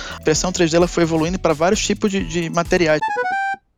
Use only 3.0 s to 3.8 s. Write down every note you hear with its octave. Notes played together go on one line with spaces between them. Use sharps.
A5
G#5
B4
F#5
G5